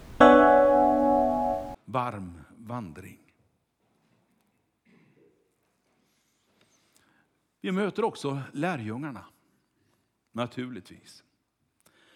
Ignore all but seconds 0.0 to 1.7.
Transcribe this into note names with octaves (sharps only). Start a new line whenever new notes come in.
B3 D4 C#5 E5 F#5 G#5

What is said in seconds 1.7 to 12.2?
varm vandring. Vi möter också lärjungarna, naturligtvis.